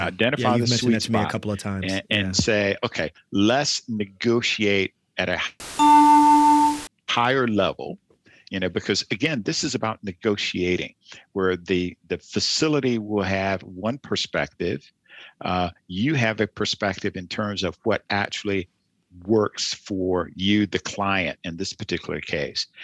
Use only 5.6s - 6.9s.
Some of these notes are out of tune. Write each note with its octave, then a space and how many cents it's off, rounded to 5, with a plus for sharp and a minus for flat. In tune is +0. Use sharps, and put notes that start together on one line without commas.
D4 +0 A5 +25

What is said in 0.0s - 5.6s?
identify yeah, the sweet spot a couple of times and, and yeah. say okay let's negotiate at a